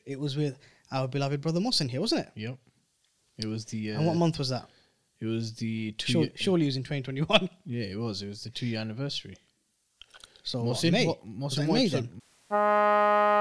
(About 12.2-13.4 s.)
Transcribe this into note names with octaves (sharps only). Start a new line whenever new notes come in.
G#3